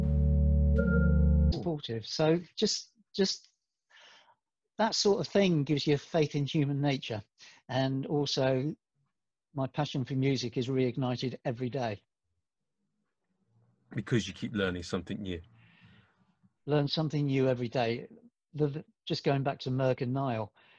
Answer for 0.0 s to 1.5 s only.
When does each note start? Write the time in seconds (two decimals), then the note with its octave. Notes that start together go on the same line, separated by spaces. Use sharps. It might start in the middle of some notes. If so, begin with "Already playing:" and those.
Already playing: D2 D3 F#3
0.78 D2 D3 F3 A#4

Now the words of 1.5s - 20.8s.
supportive. So just just that sort of thing gives you faith in human nature, and also my passion for music is reignited every day. Because you keep learning something new. learn something new every day. The, the- just going back to Merck and Nile,